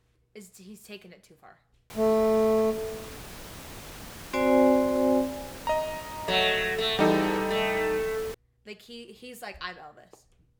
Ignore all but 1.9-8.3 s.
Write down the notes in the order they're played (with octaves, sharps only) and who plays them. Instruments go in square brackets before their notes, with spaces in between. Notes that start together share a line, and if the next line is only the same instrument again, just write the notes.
[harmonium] A3
[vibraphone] C4 F#4 C5 D5 G#5
[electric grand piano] D#5 A#5
[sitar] F#3 A3
A3
[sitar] E2 [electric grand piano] G3 D#4 A4
[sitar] A3